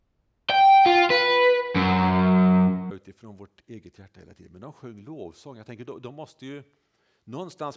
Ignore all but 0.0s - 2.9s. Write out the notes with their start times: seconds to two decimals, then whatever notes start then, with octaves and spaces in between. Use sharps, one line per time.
0.50 G5
0.86 F4
1.10 B4
1.76 F#2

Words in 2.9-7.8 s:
utifrån vårt eget hjärta hela tiden. Men de sjöng lovsång. Jag tänker, de måste ju någonstans